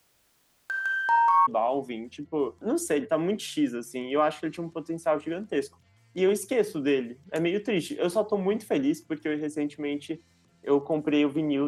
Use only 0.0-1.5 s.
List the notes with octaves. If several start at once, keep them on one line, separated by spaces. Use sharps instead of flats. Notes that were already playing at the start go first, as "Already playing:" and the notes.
G6
G6
A#5
C#6